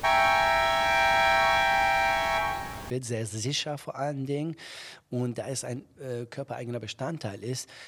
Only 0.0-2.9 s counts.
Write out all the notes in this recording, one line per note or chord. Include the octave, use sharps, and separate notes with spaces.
E5 G5 G#5 A#5 C#6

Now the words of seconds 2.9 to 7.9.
wird, sehr sicher vor allen Dingen. Und da es ein äh, körpereigener Bestandteil ist,